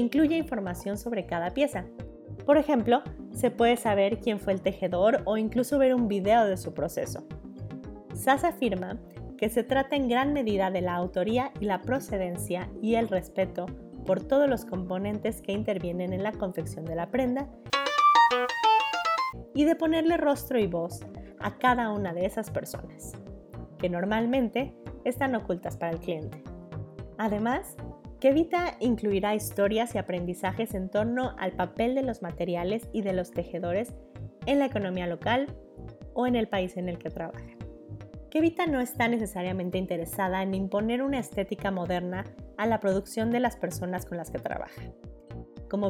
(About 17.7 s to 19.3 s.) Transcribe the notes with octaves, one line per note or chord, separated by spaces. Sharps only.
C#4
D5
D6
A#5
B3
A#5
A4
C#5
F5
E5
C6